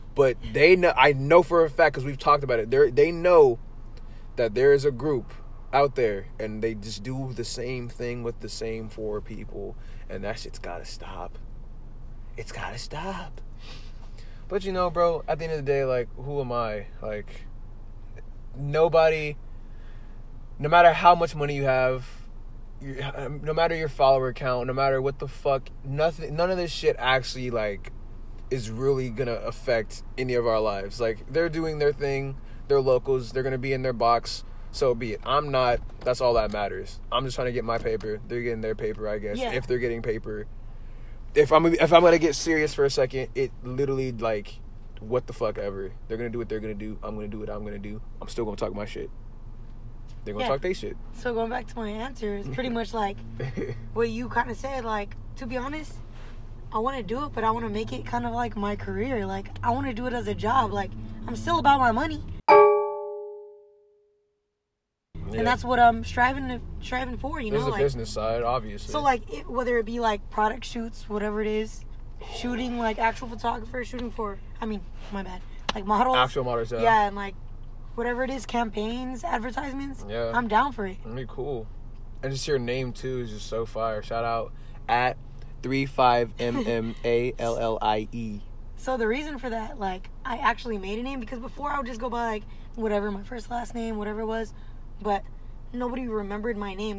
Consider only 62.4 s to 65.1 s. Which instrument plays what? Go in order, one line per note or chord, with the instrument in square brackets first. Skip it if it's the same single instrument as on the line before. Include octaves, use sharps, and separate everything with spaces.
[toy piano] G#4 D5 G#5 A5